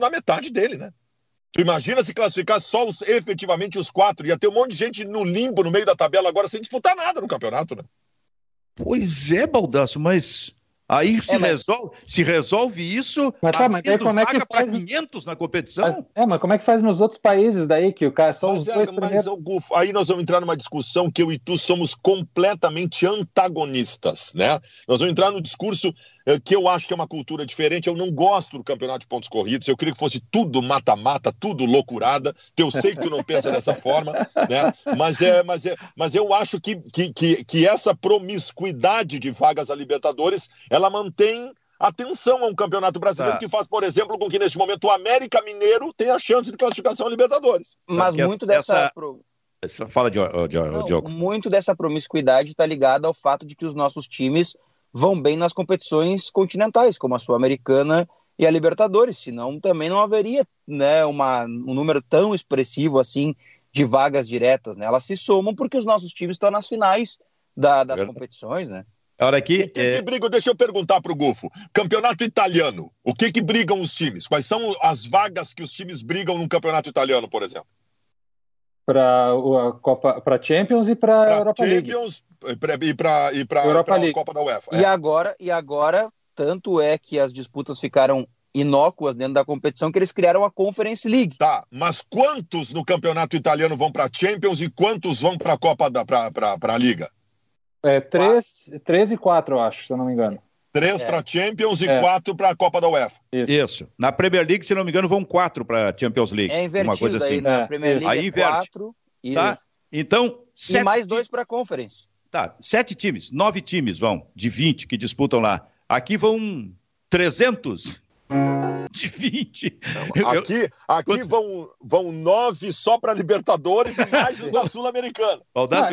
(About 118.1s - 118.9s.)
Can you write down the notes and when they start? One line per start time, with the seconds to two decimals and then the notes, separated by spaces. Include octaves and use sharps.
118.30 C#3 C#4 F4
118.46 G#4 B4
118.62 F#4 A#4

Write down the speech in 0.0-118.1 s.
na metade dele, né? Tu imagina se classificar só os, efetivamente os quatro, ia ter um monte de gente no limbo no meio da tabela agora sem disputar nada no campeonato, né? Pois é, Baldaço, mas Aí se, é, mas... resolve, se resolve isso, mas tá, mas daí como é que faz 500 na competição? Mas, é, mas como é que faz nos outros países daí que o cara só mas os é, dois mas, Gufo, aí nós vamos entrar numa discussão que eu e tu somos completamente antagonistas, né? Nós vamos entrar no discurso eh, que eu acho que é uma cultura diferente. Eu não gosto do campeonato de pontos corridos. Eu queria que fosse tudo mata-mata, tudo loucurada. Eu sei que tu não pensa dessa forma, né? Mas é, mas é, mas eu acho que que, que, que essa promiscuidade de vagas a Libertadores ela mantém atenção a um campeonato brasileiro que faz, por exemplo, com que neste momento o América Mineiro tenha a chance de classificação a Libertadores. Mas muito dessa. Essa... Fala, Diogo. Muito dessa promiscuidade está ligada ao fato de que os nossos times vão bem nas competições continentais, como a Sul-Americana e a Libertadores, senão também não haveria né, uma, um número tão expressivo assim de vagas diretas. Né? Elas se somam porque os nossos times estão nas finais da, das competições, né? Olha aqui. O que, é... que briga? Deixa eu perguntar para o Gufo. Campeonato italiano. O que que brigam os times? Quais são as vagas que os times brigam no campeonato italiano, por exemplo? Para a Copa, para Champions e para Europa Champions, League. e para e para a Copa da UEFA. E é. agora e agora tanto é que as disputas ficaram inócuas dentro da competição que eles criaram a Conference League. Tá, mas quantos no campeonato italiano vão para Champions e quantos vão para a Copa da para a Liga? É, três, três e quatro, eu acho, se eu não me engano. Três é. para Champions e é. quatro para a Copa da UEFA. Isso. Isso. Na Premier League, se não me engano, vão quatro para Champions League. É invertido uma coisa assim. Aí, na é. Premier League aí é quatro. Tá? Então, e mais dois para a Conference. Tá, sete times, nove times vão, de 20 que disputam lá. Aqui vão 300